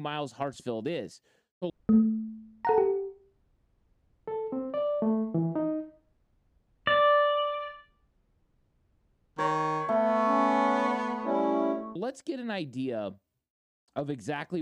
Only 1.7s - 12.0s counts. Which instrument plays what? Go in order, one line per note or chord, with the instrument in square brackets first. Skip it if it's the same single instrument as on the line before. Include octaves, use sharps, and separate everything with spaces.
[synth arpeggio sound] A3
A4 F#5 A#5
G4
[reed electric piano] A4
C4
D5
A3
E3
D#4
[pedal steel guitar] D5
[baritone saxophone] D#3 [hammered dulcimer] C#5
[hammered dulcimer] A3 [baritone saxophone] B3
[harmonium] C#4
G3 C#4 E4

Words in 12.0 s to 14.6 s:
let's get an idea of exactly